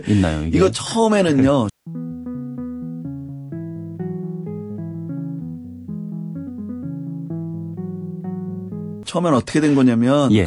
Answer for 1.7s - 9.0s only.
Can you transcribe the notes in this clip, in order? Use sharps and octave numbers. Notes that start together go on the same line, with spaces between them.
E3
B3
E2
B3
C#3
E2 B3
E3
E2 C#3 C#4
C#3
G#2 E3 E4
G#2
E3 F#3 F#4
E3
G#2 G#3 G#4
G#2
E3 E4
E3
C#3 C#4
E3
F#2 B3
F#2
E3 G#3
E3
F#2 C#4
B3
F#2 G#3
B3
C#3 E3 C#4
E3
G#2 E3 E4
G#2
E3 F#3 F#4
E3
G#2 F#3 F#4
G#2
E3 G#3 G#4